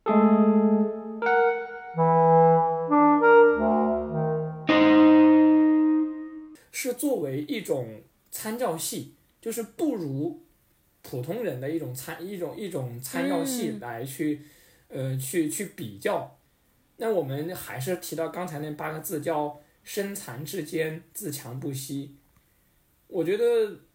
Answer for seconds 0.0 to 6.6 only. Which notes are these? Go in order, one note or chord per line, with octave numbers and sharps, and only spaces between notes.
G#3 A3 G#4 A4
A#4 F#5
E3
D4
A#4
D2
D#3
D#4 C5